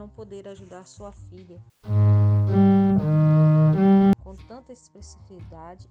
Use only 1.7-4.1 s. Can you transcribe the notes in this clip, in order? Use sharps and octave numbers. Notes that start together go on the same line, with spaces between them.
G#2
G3
D#3
G3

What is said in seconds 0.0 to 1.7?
não poder ajudar sua filha